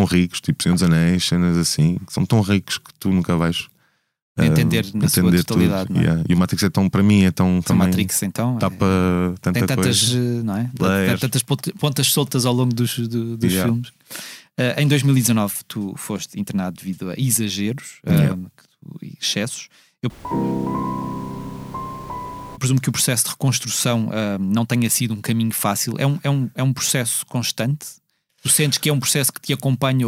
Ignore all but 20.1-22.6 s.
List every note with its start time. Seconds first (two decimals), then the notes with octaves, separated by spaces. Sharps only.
20.25 B5
20.31 C3 E3 G3 A#3 A#5
20.66 B5
20.74 C6
20.84 B5
21.02 B5
21.74 C6
22.10 B5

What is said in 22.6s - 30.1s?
presumo que o processo de reconstrução uh, não tenha sido um caminho fácil. É um, é, um, é um processo constante? Tu sentes que é um processo que te acompanha